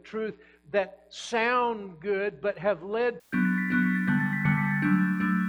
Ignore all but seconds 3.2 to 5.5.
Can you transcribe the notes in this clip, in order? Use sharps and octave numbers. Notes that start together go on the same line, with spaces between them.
F#3 B3 D4 G6
A6
B6
F#3 B3 D4
B6
A6
D3 G3 B3 G6
A6
B6
D3 G3 B3 C#7
A6
B6
A6
F#3 A3 D4 G6
F#3 A3 D4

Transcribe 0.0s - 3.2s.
truth that sound good but have led